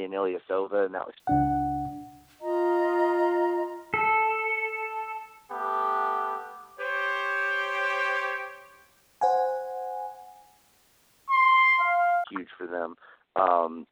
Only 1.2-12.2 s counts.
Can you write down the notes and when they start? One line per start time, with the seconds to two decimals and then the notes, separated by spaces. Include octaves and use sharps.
1.27 C#2 D4 F#5
2.40 F4 D#5 A#5
3.94 A4
5.52 A3 B3 G4
6.77 G4 C5 C#5
9.21 C5 F#5 G#5
11.30 C6
11.80 F5